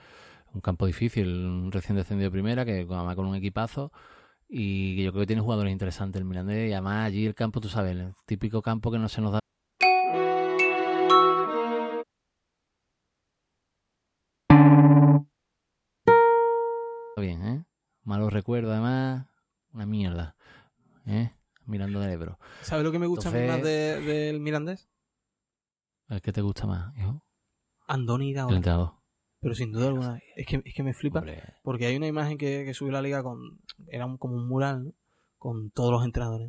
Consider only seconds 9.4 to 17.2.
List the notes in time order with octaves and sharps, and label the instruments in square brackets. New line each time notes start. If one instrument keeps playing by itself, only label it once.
[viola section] F#4 [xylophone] F#5 D#7
[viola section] E3 F#4
[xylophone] C#7 E7
C#6 E6
[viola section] A#3 D#4
[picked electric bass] D3 C#4 D4
[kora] A#4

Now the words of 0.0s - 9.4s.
un campo difícil, un recién descendido de primera, que además con un equipazo. Y yo creo que tiene jugadores interesantes el Mirandés. Y además allí el campo, tú sabes, el típico campo que no se nos da